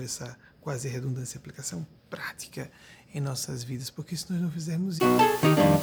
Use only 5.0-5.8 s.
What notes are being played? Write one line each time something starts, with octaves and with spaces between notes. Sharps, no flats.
B1 B2 F#4
G#4 A4 A5
D#3 D#4 G4
F2 D#3 G3 A#3 D4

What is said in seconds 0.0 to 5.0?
essa quase redundância, aplicação prática em nossas vidas, porque se nós não fizermos